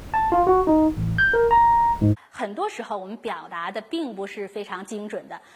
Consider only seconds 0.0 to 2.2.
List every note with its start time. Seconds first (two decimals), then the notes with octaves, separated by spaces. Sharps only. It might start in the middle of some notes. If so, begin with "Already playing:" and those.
0.14 A5
0.32 F4
0.47 F#4
0.67 D#4
0.97 A1
1.18 G6
1.33 A#4
1.51 A#5
2.01 G#2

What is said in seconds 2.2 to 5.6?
很多时候我们表达的并不是非常精准的。